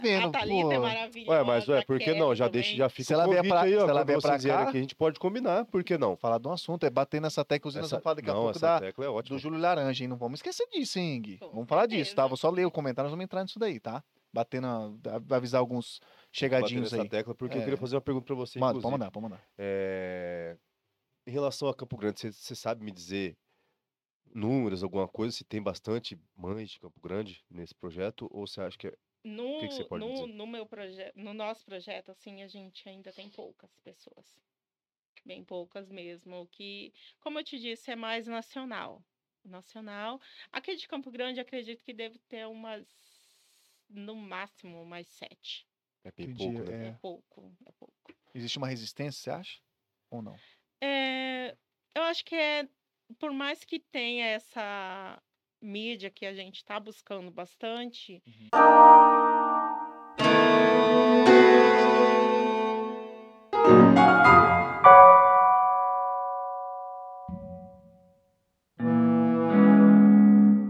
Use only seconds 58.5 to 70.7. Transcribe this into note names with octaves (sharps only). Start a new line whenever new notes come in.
A#3 D4 D#4 G5
D#3 E3 A3 B3
C4 F#4 G#4 B4
G#4 A#4
A#1 F#3 D#4
C#4
F5 F#5 G#5 C#6
F6
F2 C3 F5 B5 D#6 C7
C#5 F#5 B5 D6
A#2 E3
G#3 B3 C#4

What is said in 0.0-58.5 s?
devendo. A Thalita é pô. maravilhosa. Ué, mas ué, por que não? Já deixa, já fica Se o ela vier convite pra- aí, ó. se ela vier pra cá- aqui, a gente pode combinar, por que não? Falar de um assunto, é bater nessa tecla, usina, nós vamos falar daqui a não, pouco essa da, tecla é ótima. do Júlio Laranja, hein? Não vamos esquecer disso, hein? Com Vamos falar disso, certeza. tá? Vou só ler o comentário, nós vamos entrar nisso daí, tá? Batendo, a- avisar alguns chegadinhos aí. tecla, porque É. eu queria fazer uma pergunta pra você, Manda, pode mandar, pode mandar. É, Em relação a Campo Grande, você, você sabe me dizer números, alguma coisa, se tem bastante mães de Campo Grande nesse projeto, ou você acha que é... No, que que você pode no, dizer? no meu projeto, no nosso projeto, assim, a gente ainda tem poucas pessoas. Bem poucas mesmo. Que, como eu te disse, é mais nacional. Nacional. Aqui de Campo Grande, acredito que deve ter umas, no máximo, mais sete. É bem pouco, né? É. É pouco, é pouco. Existe uma resistência, você acha? Ou não? É, eu acho que é, por mais que tenha essa mídia que a gente está buscando bastante,